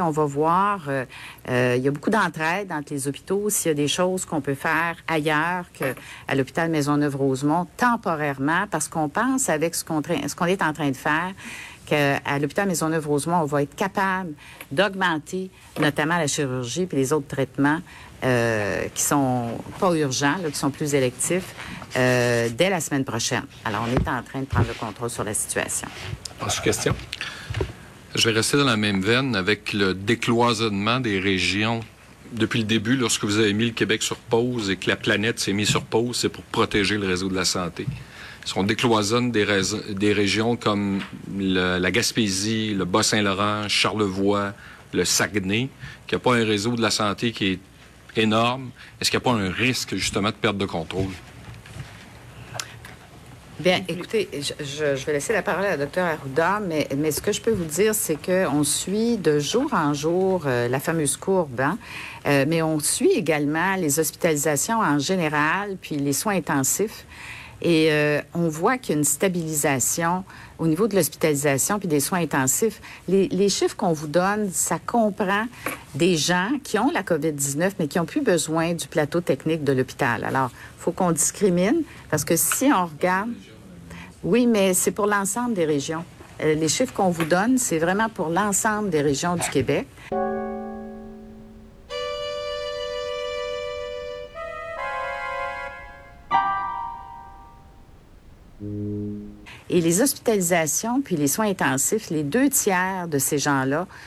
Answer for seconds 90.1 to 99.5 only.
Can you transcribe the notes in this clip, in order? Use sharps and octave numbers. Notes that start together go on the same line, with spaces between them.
A3 G4 C#5 F#5
B4 D5
D#5 E5
C5 C#5 F5 G#5 B5 C6
G5 A#5 B5 D6
G#2